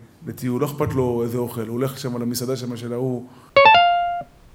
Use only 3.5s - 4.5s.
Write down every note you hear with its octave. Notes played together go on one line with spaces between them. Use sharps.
C#5
A5
F5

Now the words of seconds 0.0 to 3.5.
לטיול, לא אכפת לו איזה אוכל, הוא הולך שם למסעדה שם של ההוא,